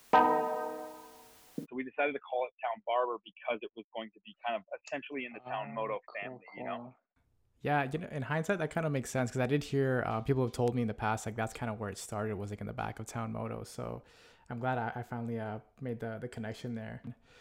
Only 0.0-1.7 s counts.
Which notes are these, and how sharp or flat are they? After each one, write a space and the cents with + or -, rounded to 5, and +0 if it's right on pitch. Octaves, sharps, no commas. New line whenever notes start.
B3 +0 D#4 +0 A4 +45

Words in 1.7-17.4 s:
So we decided to call it Town Barber because it was going to be kind of essentially in the Town oh, Moto family, cool, you know. Yeah, you know, in hindsight, that kind of makes sense because I did hear uh, people have told me in the past like that's kind of where it started was like in the back of Town Moto. So I'm glad I, I finally uh, made the the connection there.